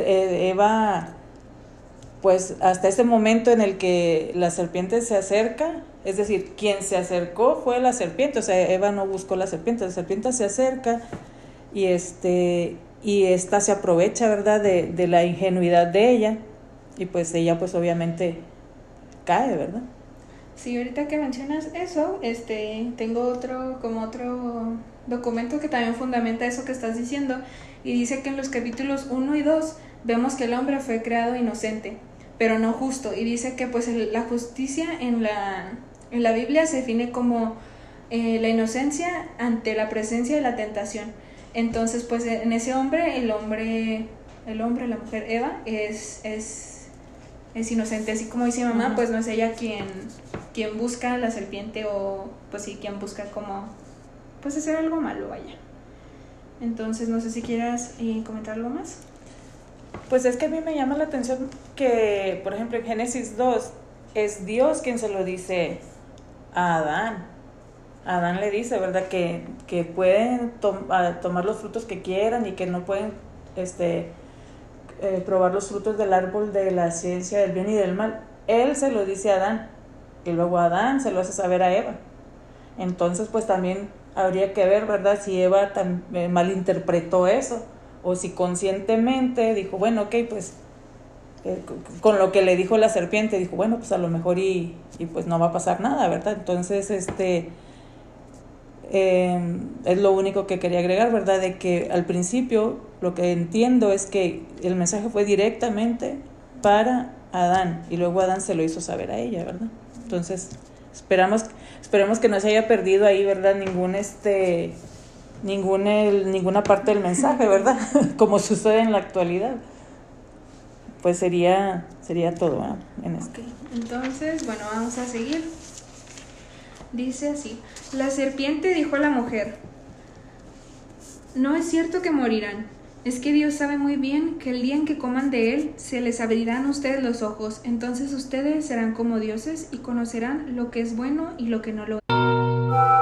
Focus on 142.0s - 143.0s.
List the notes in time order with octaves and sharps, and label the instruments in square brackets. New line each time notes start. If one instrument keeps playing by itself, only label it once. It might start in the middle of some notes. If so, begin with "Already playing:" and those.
[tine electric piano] B2 A#4
[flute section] B4 G5 E6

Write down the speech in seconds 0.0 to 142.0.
e, Eva, pues hasta ese momento en el que la serpiente se acerca, es decir, quien se acercó fue la serpiente, o sea, Eva no buscó la serpiente, la serpiente se acerca y este y esta se aprovecha, ¿verdad?, de, de, la ingenuidad de ella y pues ella pues obviamente cae, ¿verdad? Sí, ahorita que mencionas eso, este, tengo otro, como otro documento que también fundamenta eso que estás diciendo y dice que en los capítulos 1 y 2 vemos que el hombre fue creado inocente, pero no justo y dice que pues la justicia en la, en la Biblia se define como eh, la inocencia ante la presencia de la tentación entonces, pues en ese hombre, el hombre, el hombre, la mujer Eva, es, es, es inocente. Así como dice mamá, pues no es ella quien, quien busca la serpiente o pues sí, quien busca como, pues hacer algo malo, vaya. Entonces, no sé si quieras eh, comentar algo más. Pues es que a mí me llama la atención que, por ejemplo, en Génesis 2, es Dios quien se lo dice a Adán. Adán le dice, ¿verdad? Que, que pueden tomar los frutos que quieran y que no pueden este, eh, probar los frutos del árbol de la ciencia del bien y del mal. Él se lo dice a Adán y luego Adán se lo hace saber a Eva. Entonces, pues también habría que ver, ¿verdad? Si Eva eh, malinterpretó eso o si conscientemente dijo, bueno, ok, pues eh, con lo que le dijo la serpiente, dijo, bueno, pues a lo mejor y, y pues no va a pasar nada, ¿verdad? Entonces, este Em, es lo único que quería agregar, ¿verdad? De que al principio lo que entiendo es que el mensaje fue directamente para Adán y luego Adán se lo hizo saber a ella, ¿verdad? Entonces, esperamos, esperemos que no se haya perdido ahí, ¿verdad? Ningún este ningún ninguna parte del mensaje, ¿verdad? Como sucede en la actualidad. Pues sería sería todo en esto. Entonces, bueno, vamos a seguir. Dice así, la serpiente dijo a la mujer, no es cierto que morirán, es que Dios sabe muy bien que el día en que coman de él se les abrirán ustedes los ojos, entonces ustedes serán como dioses y conocerán lo que es bueno y lo que no lo